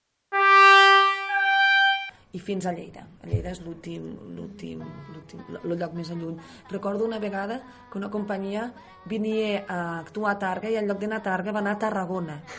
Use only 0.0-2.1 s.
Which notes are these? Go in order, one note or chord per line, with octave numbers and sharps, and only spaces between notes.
G4
G5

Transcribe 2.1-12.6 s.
i fins a Lleida. A Lleida és l'últim, l'últim, el lloc més lluny. Recordo una vegada que una companyia venia a actuar a Targa i en lloc d'anar a Targa va anar a Tarragona.